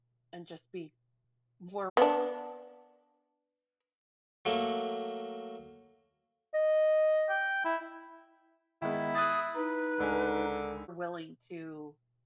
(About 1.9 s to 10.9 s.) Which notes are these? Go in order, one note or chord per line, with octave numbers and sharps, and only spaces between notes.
B3 D4
F#3 A3 A#3
D#5
G5
E4
D#3 G#3 B3 E4
D#6 F#6 A6
D#4 B4
C#2 D3 A#4 G#5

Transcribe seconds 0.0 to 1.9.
and just be more